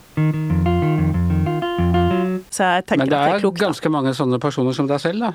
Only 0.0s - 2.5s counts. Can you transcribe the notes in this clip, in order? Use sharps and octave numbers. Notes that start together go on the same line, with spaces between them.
D#3
D#3
F2
F4
D#3
F2
F2
D#3
F4
F4
F2
F4
F#3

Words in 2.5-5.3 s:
Så jeg tenker Men det at det er er klokt. da. ganske mange sånne personer som deg selv, da.